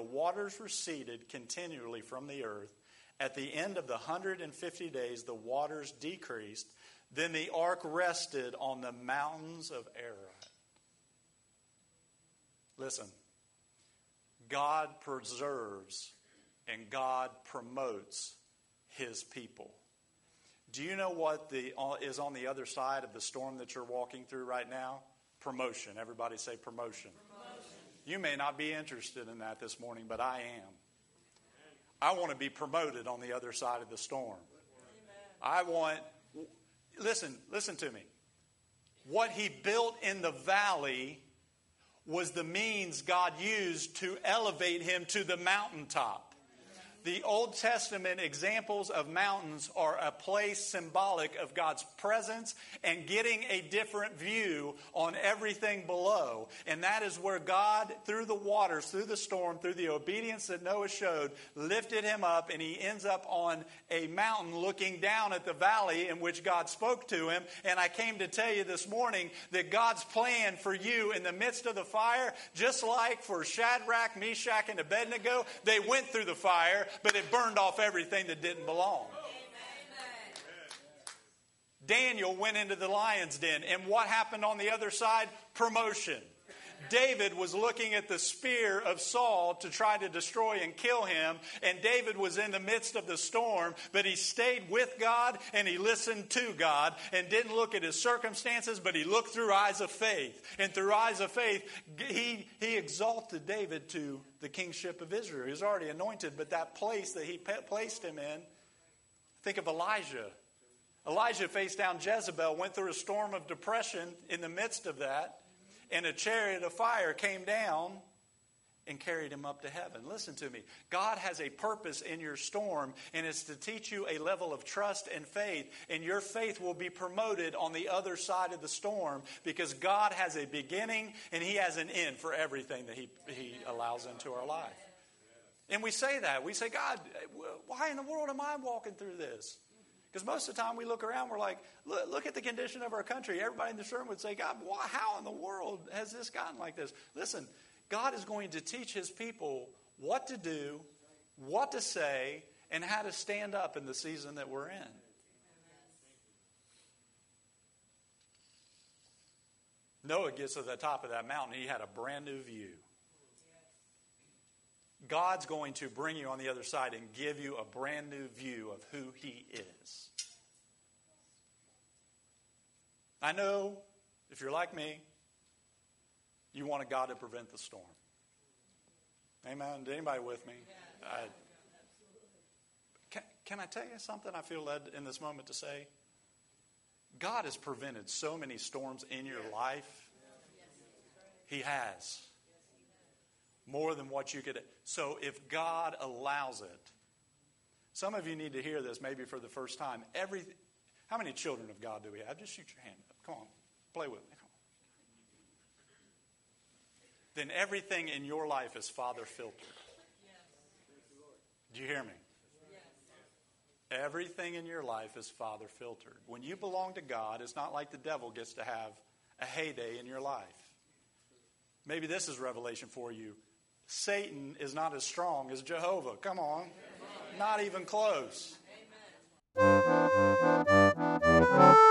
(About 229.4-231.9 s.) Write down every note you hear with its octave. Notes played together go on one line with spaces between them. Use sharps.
G2 C5
E3 B3 D4
G2
E3 B3 D4
G2 D5
E3 B3 D4
E2 D5
B4
D3 F#3 C4
A4